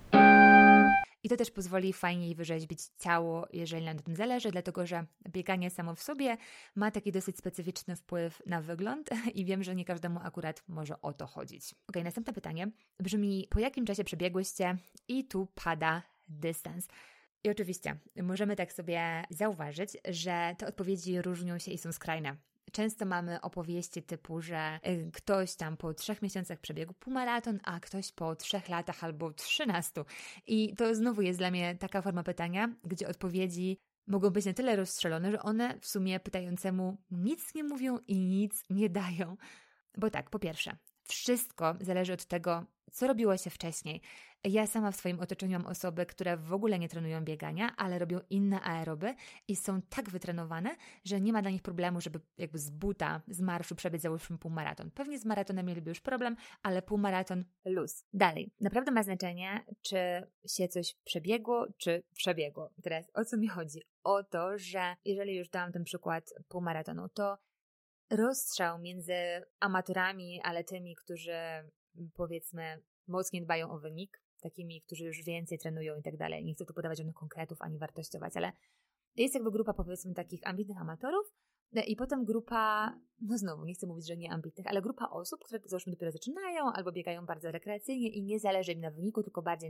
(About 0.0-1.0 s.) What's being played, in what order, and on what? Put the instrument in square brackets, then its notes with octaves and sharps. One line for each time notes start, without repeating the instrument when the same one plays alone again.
[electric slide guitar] G#3 C#4 [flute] G5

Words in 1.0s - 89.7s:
i to też pozwoli fajniej wyrzeźbić ciało, jeżeli nam na tym zależy, dlatego że bieganie samo w sobie ma taki dosyć specyficzny wpływ na wygląd i wiem, że nie każdemu akurat może o to chodzić. Ok, następne pytanie brzmi, po jakim czasie przebiegłyście i tu pada dystans. I oczywiście możemy tak sobie zauważyć, że te odpowiedzi różnią się i są skrajne. Często mamy opowieści typu, że y, ktoś tam po trzech miesiącach przebiegł półmaraton, a ktoś po trzech latach albo trzynastu. I to znowu jest dla mnie taka forma pytania, gdzie odpowiedzi mogą być na tyle rozstrzelone, że one w sumie pytającemu nic nie mówią i nic nie dają. Bo tak, po pierwsze, wszystko zależy od tego, co robiło się wcześniej. Ja sama w swoim otoczeniu mam osoby, które w ogóle nie trenują biegania, ale robią inne aeroby i są tak wytrenowane, że nie ma dla nich problemu, żeby jakby z buta, z marszu przebiec załóżmy półmaraton. Pewnie z maratonem mieliby już problem, ale półmaraton luz. Dalej. Naprawdę ma znaczenie, czy się coś przebiegło, czy przebiegło. Teraz o co mi chodzi? O to, że jeżeli już dałam ten przykład półmaratonu, to rozstrzał między amatorami, ale tymi, którzy powiedzmy mocniej dbają o wynik, takimi, którzy już więcej trenują i tak dalej. Nie chcę tu podawać żadnych konkretów ani wartościować, ale jest jakby grupa powiedzmy takich ambitnych amatorów i potem grupa, no znowu, nie chcę mówić, że nie ambitnych, ale grupa osób, które załóżmy dopiero zaczynają albo biegają bardzo rekreacyjnie i nie zależy im na wyniku, tylko bardziej